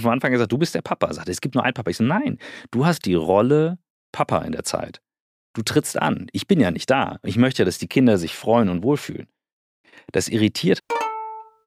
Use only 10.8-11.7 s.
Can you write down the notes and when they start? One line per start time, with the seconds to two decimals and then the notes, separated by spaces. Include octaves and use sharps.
10.90 A#4
10.95 D5
11.01 A4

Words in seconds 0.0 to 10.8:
von Anfang gesagt, du bist der Papa. Er sagt, es gibt nur einen Papa. Ich so, nein, du hast die Rolle Papa in der Zeit. Du trittst an. Ich bin ja nicht da. Ich möchte ja, dass die Kinder sich freuen und wohlfühlen. Das irritiert